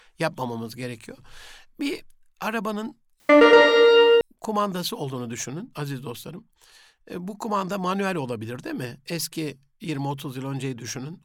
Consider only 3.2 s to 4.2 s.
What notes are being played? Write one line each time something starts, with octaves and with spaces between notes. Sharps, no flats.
D4
A#4
A#4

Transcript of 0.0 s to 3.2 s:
yapmamamız gerekiyor. Bir arabanın